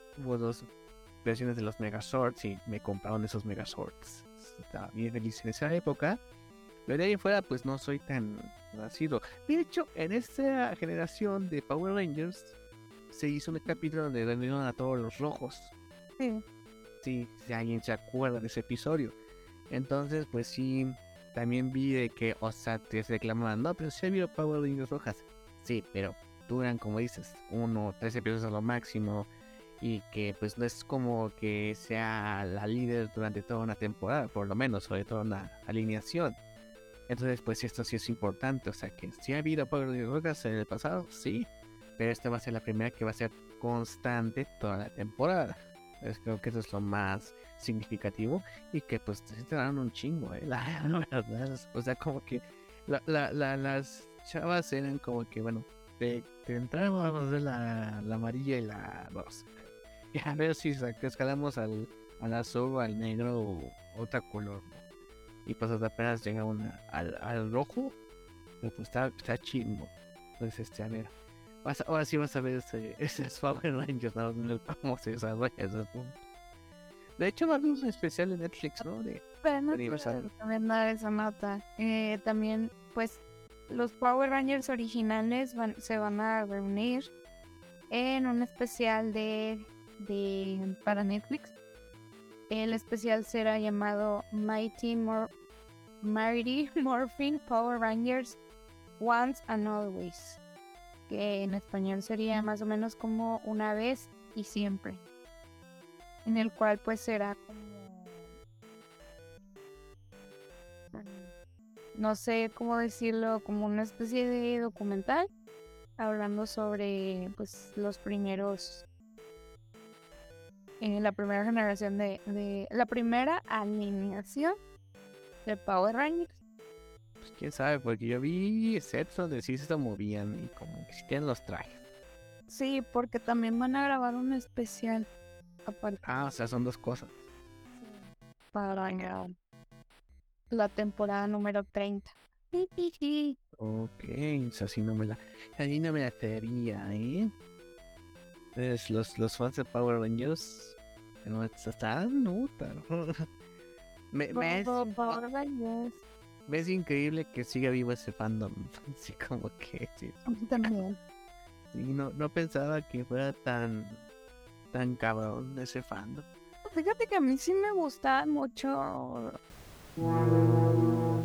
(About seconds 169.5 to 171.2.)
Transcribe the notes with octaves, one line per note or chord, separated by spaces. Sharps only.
A#2 E3